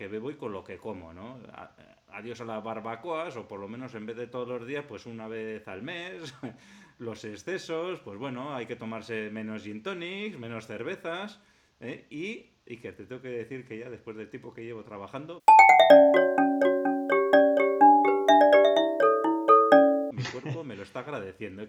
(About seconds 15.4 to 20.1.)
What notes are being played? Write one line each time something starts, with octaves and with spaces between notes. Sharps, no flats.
A5
G5
F#5
E5
C#4 D5
F#4 C#5
C#4
F#4 C#5
C#4
G4 C#5
C#4 D5
G4 C#5
D4
G4 B4
D4 E5
D5
G4 B4 D5
E5
E4 E5
A4 C#5
E4
A4 C#5
C#4 D5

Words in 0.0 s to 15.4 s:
que bebo y con lo que como, ¿no? Adiós a las barbacoas, o por lo menos en vez de todos los días, pues una vez al mes. los excesos, pues bueno, hay que tomarse menos gin tonics, menos cervezas. ¿eh? Y, y, que te tengo que decir que ya después del tiempo que llevo trabajando,